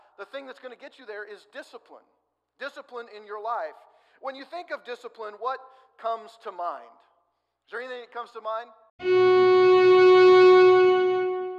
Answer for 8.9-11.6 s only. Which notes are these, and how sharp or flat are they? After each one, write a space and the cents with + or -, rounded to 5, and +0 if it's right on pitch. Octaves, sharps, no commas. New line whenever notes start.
F#4 -5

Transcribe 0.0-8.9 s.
the thing that's going to get you there is discipline. Discipline in your life. When you think of discipline, what comes to mind? Is there anything that comes to mind?